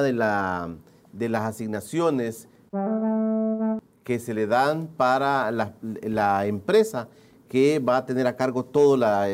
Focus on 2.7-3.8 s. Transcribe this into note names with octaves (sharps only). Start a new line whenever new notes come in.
G3
A3
A3
A3